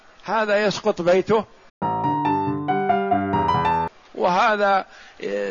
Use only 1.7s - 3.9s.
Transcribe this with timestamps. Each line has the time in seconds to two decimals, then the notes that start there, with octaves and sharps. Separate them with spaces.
1.82 A1 A#5
2.04 D3 A#5
2.25 G2 A5
2.47 D3
2.68 G3 F#5
2.89 G3 F5
3.11 G2 F5
3.33 E2 A#5
3.48 B5
3.54 E2
3.65 A5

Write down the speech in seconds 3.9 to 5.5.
وهذا